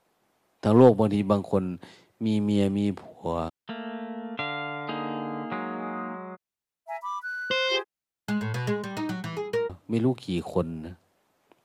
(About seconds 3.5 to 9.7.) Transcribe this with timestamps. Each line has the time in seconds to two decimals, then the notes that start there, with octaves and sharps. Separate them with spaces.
3.69 A3 A#3
4.39 D3 F5
4.89 A#3 D#4 G#4
5.52 F#3 G#3
6.88 E5 G#5 A#5
7.02 B5 D6
7.21 F#6
7.51 C5
7.70 F4 G4 G#4
8.28 G#3
8.41 A2
8.54 B2
8.67 G#3
8.84 G3
8.97 D#4
9.09 F#3
9.24 E3
9.37 G#4
9.53 A#4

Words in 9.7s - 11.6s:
ไม่รู้กี่คนนะ